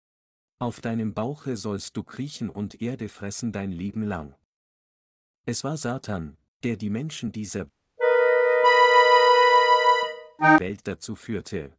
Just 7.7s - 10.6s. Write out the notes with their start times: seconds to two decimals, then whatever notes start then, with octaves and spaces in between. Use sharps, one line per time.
8.01 A#4 B4 D#5
8.64 B5
10.41 D#3 D#4 G5